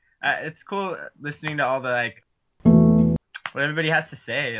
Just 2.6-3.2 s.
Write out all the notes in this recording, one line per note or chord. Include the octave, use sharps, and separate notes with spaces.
E2 B2 A3